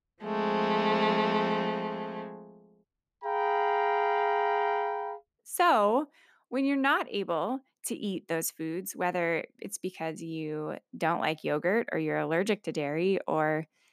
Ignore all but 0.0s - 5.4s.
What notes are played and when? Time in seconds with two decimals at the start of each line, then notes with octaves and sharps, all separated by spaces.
0.23 F3 G#3 A3 C4
3.24 G#4 F5 G5 A#5 B5